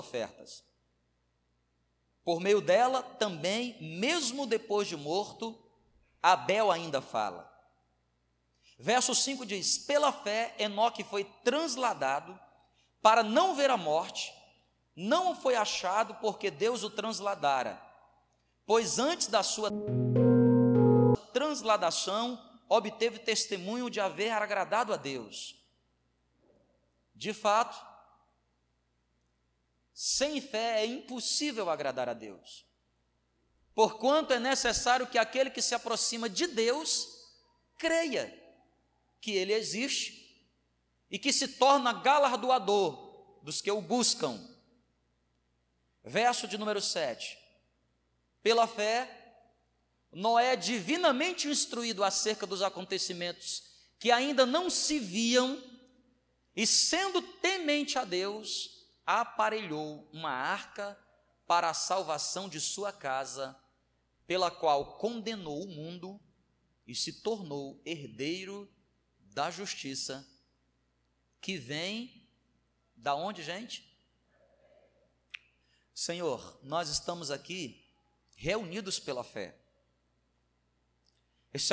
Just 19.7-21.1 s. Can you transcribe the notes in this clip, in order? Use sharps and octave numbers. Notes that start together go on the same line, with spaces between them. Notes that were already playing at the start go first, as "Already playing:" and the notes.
Already playing: G#3
B2
B3 A#4 C5
G#3
B2 G#4 A#4
B4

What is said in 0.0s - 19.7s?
ofertas. Por meio dela, também, mesmo depois de morto, Abel ainda fala. Verso 5 diz: Pela fé, Enoque foi transladado para não ver a morte, não foi achado porque Deus o transladara, pois antes da sua